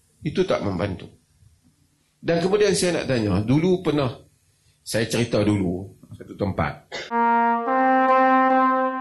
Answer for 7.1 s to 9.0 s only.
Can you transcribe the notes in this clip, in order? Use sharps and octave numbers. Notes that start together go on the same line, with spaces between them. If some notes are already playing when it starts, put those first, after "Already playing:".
Already playing: A#3
C4
C4
C4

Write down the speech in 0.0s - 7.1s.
Itu tak membantu. Dan kemudian saya nak tanya, dulu pernah saya cerita dulu satu tempat